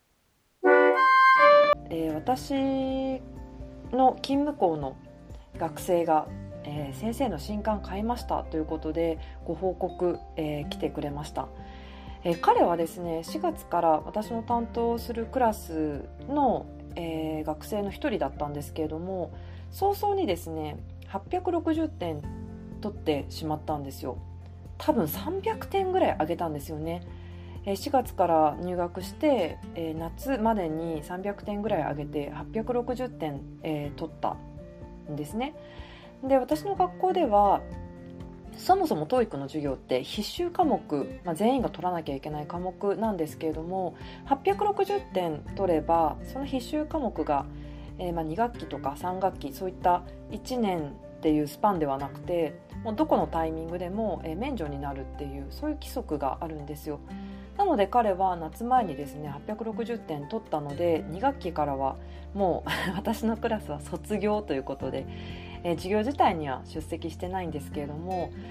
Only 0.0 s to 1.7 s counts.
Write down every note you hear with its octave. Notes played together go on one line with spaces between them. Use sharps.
D4 F#4 B4
C6 G6
D5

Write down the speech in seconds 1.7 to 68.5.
えー、私の勤務校の学生が、えー、先生の新刊買いましたということでご報告、えー、来てくれました。えー、彼はですね4月から私の担当するクラスの、えー、学生の一人だったんですけれども 早々にですね860点 取ってしまったんですよ。多分300点ぐらい上げたんですよね。4月から入学して、えー、夏までに300点ぐらい上げて860点、えー、取った んですね。で私の学校では そもそも TOEIC の授業って必修科目、まあ、全員が取らなきゃいけない科目なんですけれども860点取ればその必修科目が、えー、まあ2学期とか3学期そういった1年っていうスパンではなくてもうどこのタイミングでも、免除になるっていうそういう規則があるんですよ。なので彼は夏前にですね860点取ったので2学期からは もう 私のクラスは卒業ということで、えー、授業自体には出席してないんですけれども、